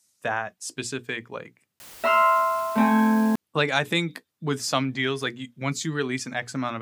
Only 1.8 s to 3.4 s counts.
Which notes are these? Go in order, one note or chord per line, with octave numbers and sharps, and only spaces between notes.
E5 A#5 C6 E6 F6
A3 C4 G#5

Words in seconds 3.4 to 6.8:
like I think with some deals like you, once you release an X amount of